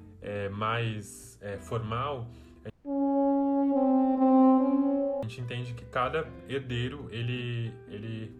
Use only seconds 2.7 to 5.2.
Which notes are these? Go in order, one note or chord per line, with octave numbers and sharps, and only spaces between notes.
C#4
C4
C4
C#4